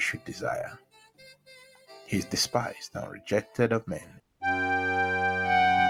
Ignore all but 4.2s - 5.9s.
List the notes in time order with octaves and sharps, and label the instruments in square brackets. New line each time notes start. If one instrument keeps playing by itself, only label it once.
[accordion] F#2 G5
[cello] F#5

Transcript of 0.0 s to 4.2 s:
should desire. He is despised and rejected of men,